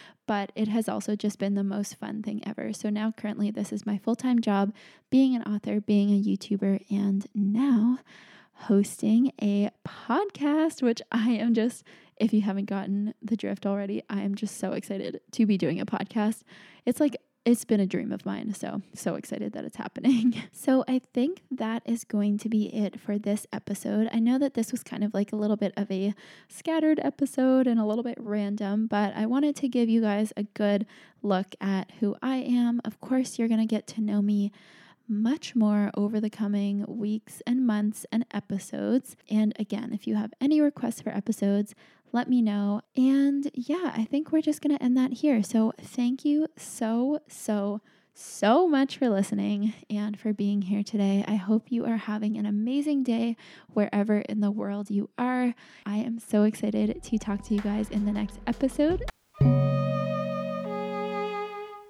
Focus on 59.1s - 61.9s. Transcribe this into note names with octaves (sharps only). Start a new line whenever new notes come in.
C#3 F#3 A#3 B3 C#5 D#5
G#4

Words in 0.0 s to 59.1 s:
but it has also just been the most fun thing ever. So now, currently, this is my full time job being an author, being a YouTuber, and now hosting a podcast, which I am just, if you haven't gotten the drift already, I am just so excited to be doing a podcast. It's like it's been a dream of mine. So, so excited that it's happening. so, I think that is going to be it for this episode. I know that this was kind of like a little bit of a scattered episode and a little bit random, but I wanted to give you guys a good look at who I am. Of course, you're going to get to know me much more over the coming weeks and months and episodes. And again, if you have any requests for episodes, let me know. And yeah, I think we're just going to end that here. So thank you so, so so much for listening and for being here today. I hope you are having an amazing day wherever in the world you are. I am so excited to talk to you guys in the next episode.